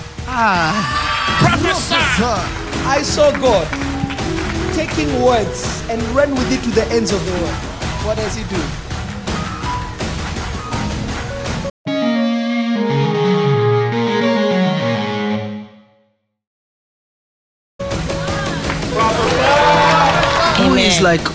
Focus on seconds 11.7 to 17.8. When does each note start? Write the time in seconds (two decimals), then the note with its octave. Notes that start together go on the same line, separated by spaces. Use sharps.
11.87 C#4 D#5
12.02 A#3
12.16 C#5
12.75 G#3 A#4
12.90 C#3
13.04 D#3 G#4
13.14 D#3
13.24 F#3
13.34 D#3
13.43 C#3
13.53 A#2
13.92 A#2 A#4
14.07 G#3
14.21 A#3 C#5
14.36 G#3
14.51 F#3
14.65 D#3
14.80 A#2 C#5
14.94 G#2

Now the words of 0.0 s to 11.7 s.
Ah, Prophesy. I saw God taking words and ran with it to the ends of the world. What does He do?